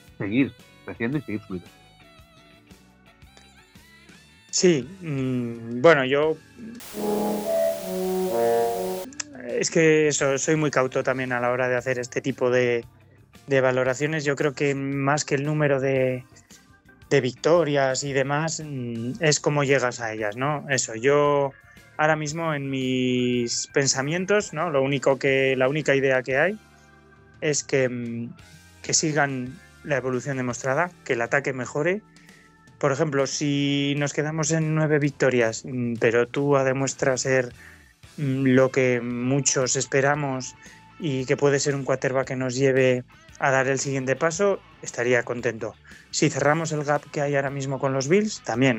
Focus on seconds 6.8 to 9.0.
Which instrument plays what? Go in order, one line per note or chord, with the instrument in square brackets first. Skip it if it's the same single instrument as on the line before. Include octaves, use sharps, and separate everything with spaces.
[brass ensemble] A#1 E2 D3 G#3
D5 E5
F#3
A#2
F#3